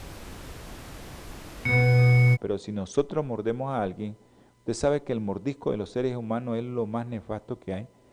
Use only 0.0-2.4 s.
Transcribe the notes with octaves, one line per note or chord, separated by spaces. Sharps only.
B2 B3 C#7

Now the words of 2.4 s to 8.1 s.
Pero si nosotros mordemos a alguien, usted sabe que el mordisco de los seres humanos es lo más nefasto que hay,